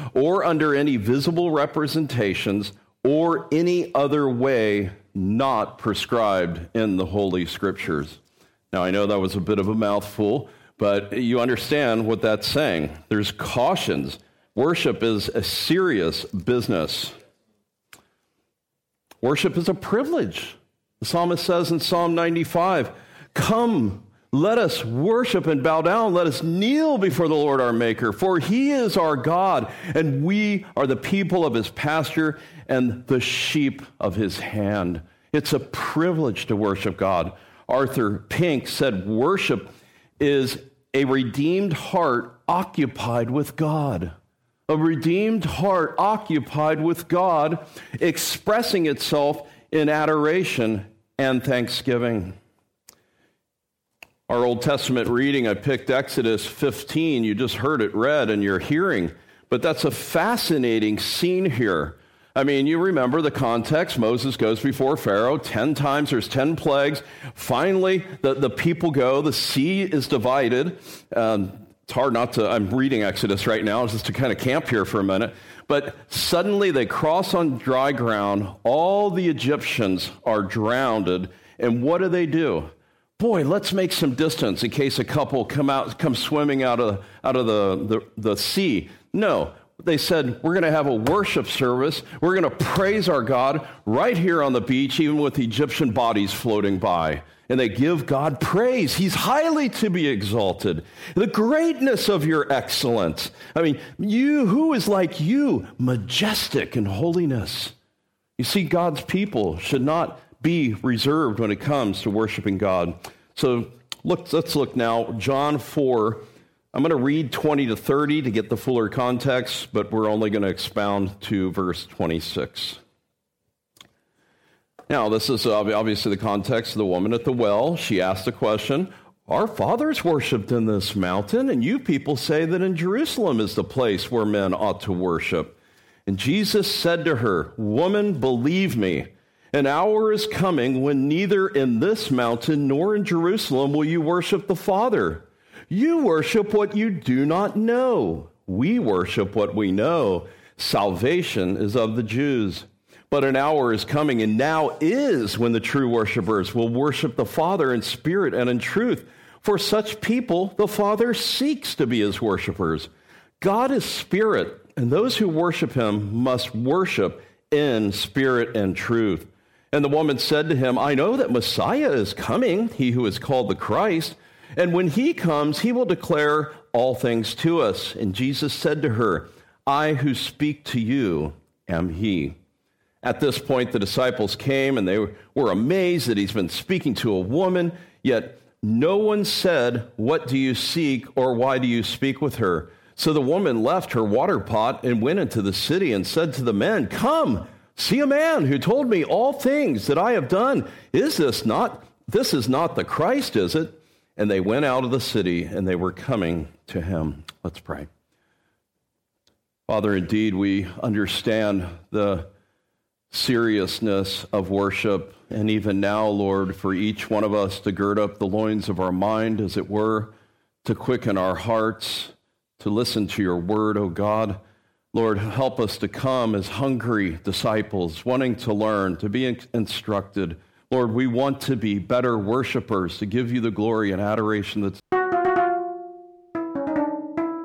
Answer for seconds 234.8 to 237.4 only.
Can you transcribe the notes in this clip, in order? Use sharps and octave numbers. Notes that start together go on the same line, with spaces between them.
F#4
F4
F#4
F4
E4
C#4
D#4
D4
E4